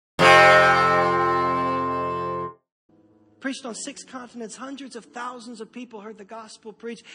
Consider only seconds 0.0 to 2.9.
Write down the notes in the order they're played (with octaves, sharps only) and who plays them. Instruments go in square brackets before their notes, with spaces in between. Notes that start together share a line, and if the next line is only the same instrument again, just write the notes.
[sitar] F2 C3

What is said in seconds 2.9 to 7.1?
Preached on six continents. Hundreds of thousands of people heard the gospel preached.